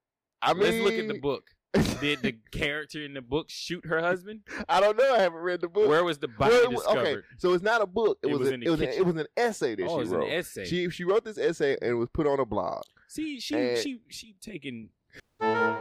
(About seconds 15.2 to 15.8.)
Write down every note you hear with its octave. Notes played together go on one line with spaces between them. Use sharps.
A2 A4
A2 A#4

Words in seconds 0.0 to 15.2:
I mean, Let's look at the book. Did the character in the book shoot her husband? I don't know. I haven't read the book. Where was the body was- discovered? Okay, so it's not a book. It, It was, was a- the it was an, it was an essay that Oh, she it was an wrote. essay. She she wrote this essay and it was put on a blog. See, she And- she she taking